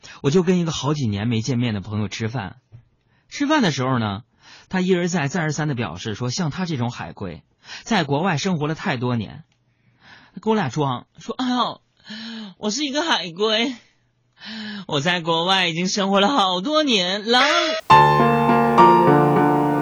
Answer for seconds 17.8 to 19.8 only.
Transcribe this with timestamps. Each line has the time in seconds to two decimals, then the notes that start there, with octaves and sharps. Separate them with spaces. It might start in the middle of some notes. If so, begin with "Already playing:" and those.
17.90 D2 A5 C6
18.19 A#3
18.49 A#3
18.78 F3 A#5 D6
19.07 D3
19.36 D3